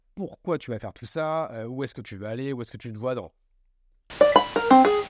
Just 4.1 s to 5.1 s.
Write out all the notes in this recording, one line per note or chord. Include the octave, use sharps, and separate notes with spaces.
D5
B5
A#4
C4
G#4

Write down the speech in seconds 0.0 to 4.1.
pourquoi tu vas faire tout ça, euh, où est-ce que tu veux aller, où est-ce que tu te vois dans,